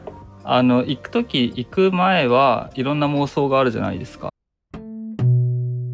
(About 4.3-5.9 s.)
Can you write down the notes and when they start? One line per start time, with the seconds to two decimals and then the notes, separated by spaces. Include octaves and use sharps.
4.74 A3
5.19 B2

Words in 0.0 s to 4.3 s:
あの行く時行く前はいろんな妄想があるじゃないですか。